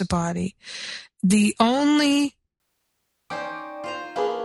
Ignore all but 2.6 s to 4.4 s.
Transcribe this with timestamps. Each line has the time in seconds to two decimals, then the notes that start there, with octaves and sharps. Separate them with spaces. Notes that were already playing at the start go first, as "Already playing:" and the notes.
3.30 C#4 D#4 C5 D5 G5 D6
3.84 F4 C5 A#5
4.16 A#3 C#4 D4 G#4 B4 F5